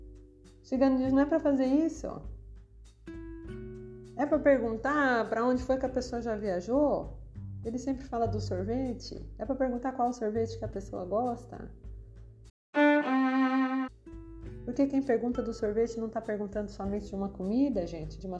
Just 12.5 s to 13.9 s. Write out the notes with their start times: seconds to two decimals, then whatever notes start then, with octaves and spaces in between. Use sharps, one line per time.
12.74 D4
13.04 C4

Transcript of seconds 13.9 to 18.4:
Porque quem pergunta do sorvete não está perguntando somente de uma comida, gente, de uma